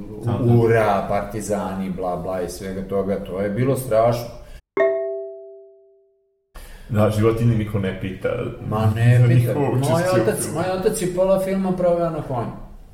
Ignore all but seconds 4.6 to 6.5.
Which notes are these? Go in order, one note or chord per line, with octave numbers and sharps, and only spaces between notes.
G4 E5